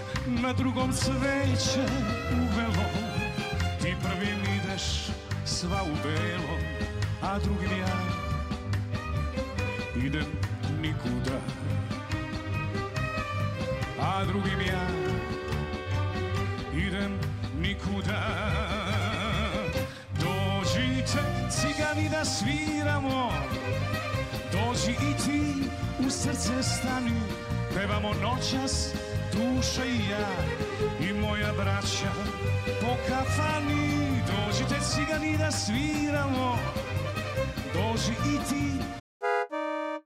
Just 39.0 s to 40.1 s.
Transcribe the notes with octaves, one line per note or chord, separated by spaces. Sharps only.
G#4 B4 F5
D#4 D5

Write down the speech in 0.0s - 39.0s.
Na drugom cveće uvelo. Ti prvim ideš sva u belo A drugim ja idem nikuda. A drugim ja idem nikuda. Dođite cigani da sviramo Dođi i ti u srce stani. Pevamo noćas duša i ja I moja braća po kafani. Dođite cigani da sviramo Dođi i ti